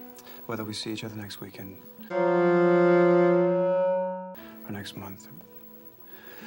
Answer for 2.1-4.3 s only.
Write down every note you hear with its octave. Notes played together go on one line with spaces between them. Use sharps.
F3 F#3